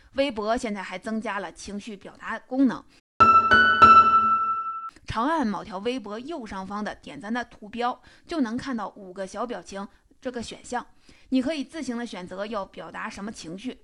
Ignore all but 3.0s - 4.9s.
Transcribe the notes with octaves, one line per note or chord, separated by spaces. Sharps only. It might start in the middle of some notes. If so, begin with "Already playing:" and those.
E6
F#6
E6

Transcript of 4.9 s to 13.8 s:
长按某条微博右上方的点赞的图标，就能看到五个小表情。这个选项，你可以自行的选择要表达什么情绪。